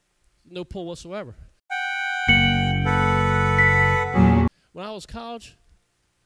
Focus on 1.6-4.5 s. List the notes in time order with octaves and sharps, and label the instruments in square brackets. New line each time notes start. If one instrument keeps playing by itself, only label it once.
[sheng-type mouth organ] F#5 G5
[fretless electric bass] F#1 A#3 [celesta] C#7 F#7
[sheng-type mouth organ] A4 B4 F#5
[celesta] B6
[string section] E2 A#2 F#3 [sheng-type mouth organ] C#4 G#4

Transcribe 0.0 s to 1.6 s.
no pull whatsoever.